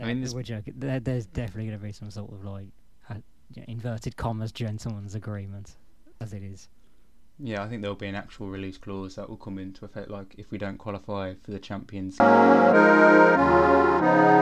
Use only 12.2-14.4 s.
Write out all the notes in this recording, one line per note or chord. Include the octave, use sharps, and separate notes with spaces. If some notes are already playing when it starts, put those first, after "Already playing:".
Already playing: G#2 F#3 A#3 C#4
F3 G#3 D#4 A#4
D#2 C#3 F#3 C#4 F4
C#3 F3 B3 D#4